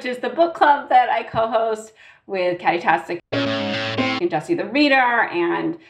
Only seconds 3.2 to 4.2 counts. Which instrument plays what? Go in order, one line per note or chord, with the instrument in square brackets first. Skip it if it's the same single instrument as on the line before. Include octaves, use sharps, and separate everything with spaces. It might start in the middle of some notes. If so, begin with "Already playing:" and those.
[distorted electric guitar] A#2 [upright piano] C#4 C#5
[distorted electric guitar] A2
G#2
A2
[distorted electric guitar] A2 [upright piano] C4 C5